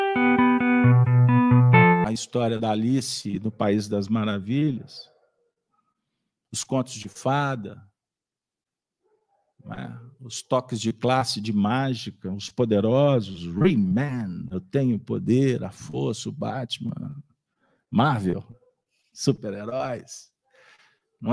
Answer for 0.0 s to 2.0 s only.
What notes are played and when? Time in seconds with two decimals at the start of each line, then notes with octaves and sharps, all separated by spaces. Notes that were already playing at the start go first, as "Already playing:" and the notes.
Already playing: G4
0.16 B3
0.38 B3
0.60 B3
0.84 B2
1.06 B2
1.29 B3
1.51 B2
1.73 F3 A4